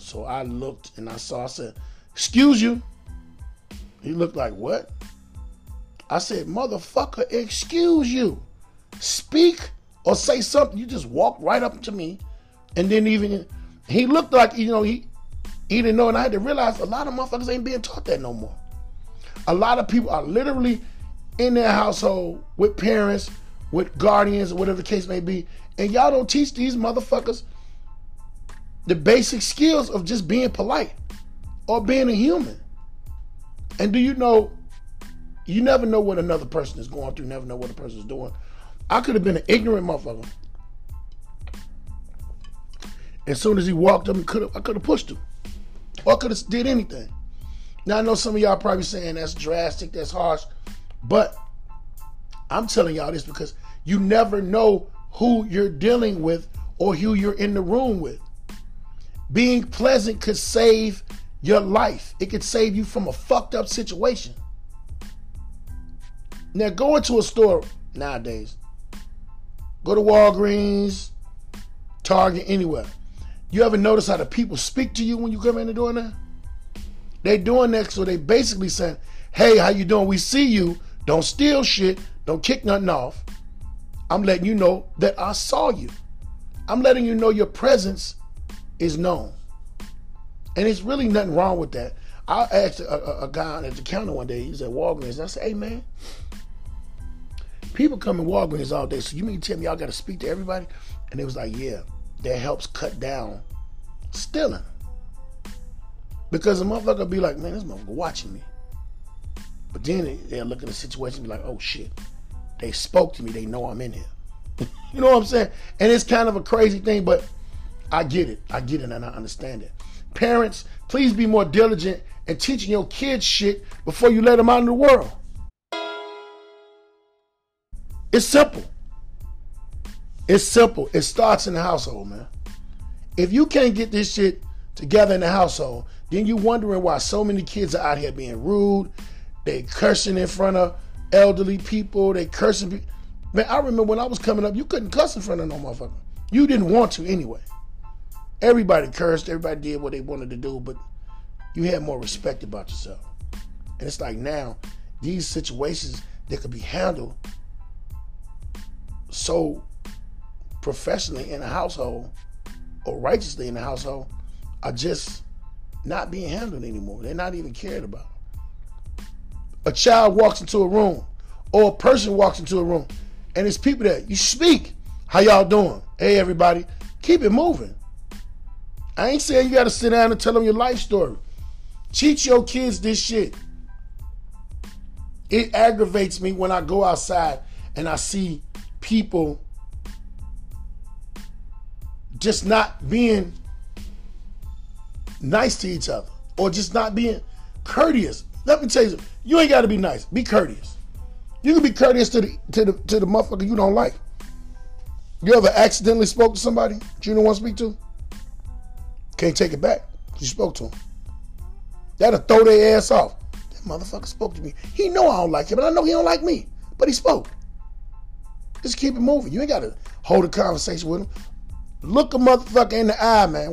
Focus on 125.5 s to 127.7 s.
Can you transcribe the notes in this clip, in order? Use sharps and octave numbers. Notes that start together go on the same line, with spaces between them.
E4 G#4 F5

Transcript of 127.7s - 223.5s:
It's simple. It's simple. It starts in the household, man. If you can't get this shit together in the household, then you're wondering why so many kids are out here being rude. They cursing in front of elderly people. They cursing. Man, I remember when I was coming up, you couldn't cuss in front of no motherfucker. You didn't want to anyway. Everybody cursed. Everybody did what they wanted to do, but you had more respect about yourself. And it's like now, these situations that could be handled so professionally in a household or righteously in the household are just not being handled anymore. They're not even cared about. A child walks into a room or a person walks into a room. And it's people that you speak. How y'all doing? Hey everybody. Keep it moving. I ain't saying you gotta sit down and tell them your life story. Teach your kids this shit. It aggravates me when I go outside and I see people just not being nice to each other or just not being courteous. Let me tell you, you ain't got to be nice. Be courteous. You can be courteous to the to the to the motherfucker you don't like. You ever accidentally spoke to somebody you don't want to speak to? Can't take it back. You spoke to him. That'll throw their ass off. That motherfucker spoke to me. He know I don't like him, but I know he don't like me. But he spoke. Just keep it moving. You ain't gotta hold a conversation with him. Look a motherfucker in the eye, man.